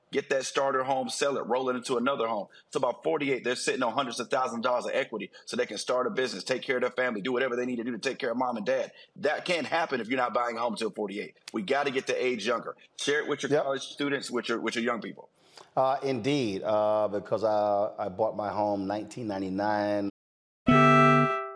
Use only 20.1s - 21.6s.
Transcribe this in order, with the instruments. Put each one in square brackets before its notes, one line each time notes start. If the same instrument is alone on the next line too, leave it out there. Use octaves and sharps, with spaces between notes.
[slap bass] D3 B3 [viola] G4 E5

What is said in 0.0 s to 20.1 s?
Get that starter home, sell it, roll it into another home. It's about 48. They're sitting on hundreds of thousands of dollars of equity so they can start a business, take care of their family, do whatever they need to do to take care of mom and dad. That can't happen if you're not buying a home until 48. We got to get the age younger. Share it with your yep. college students, with your, with your young people. Uh, indeed, uh, because I, I bought my home 1999.